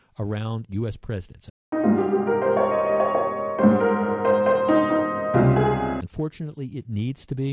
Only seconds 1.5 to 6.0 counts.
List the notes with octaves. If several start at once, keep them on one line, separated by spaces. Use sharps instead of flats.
D#4
G#2 G3 F4
G4
G4
A#4
C5
C#5
D#5
D#5
C#5
C#5
G#2 G3 C5
A#4
A#4
C5
C5
D#4
D#4
C#2 C3 G3 F4
G#4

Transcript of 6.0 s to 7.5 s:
Unfortunately, it needs to be.